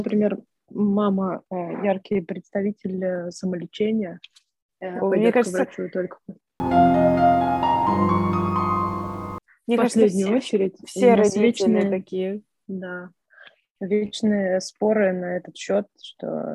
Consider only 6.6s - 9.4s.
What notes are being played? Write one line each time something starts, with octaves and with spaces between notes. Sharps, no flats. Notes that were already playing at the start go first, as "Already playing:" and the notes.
Already playing: F2 C3 F3 G#5
F5
D#5
F5
G#5
A#5
G2 F3 C6
C#6
D#6
C6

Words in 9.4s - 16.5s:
Мне кажется, последнюю все, очередь. Все родители вечные- такие. Да. Вечные споры на этот счет, что